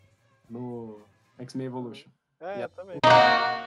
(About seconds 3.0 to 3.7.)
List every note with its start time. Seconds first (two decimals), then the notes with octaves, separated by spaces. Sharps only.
3.04 D#4
3.07 A#3
3.10 F#4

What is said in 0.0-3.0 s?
no X-Men Evolution. É, eu também.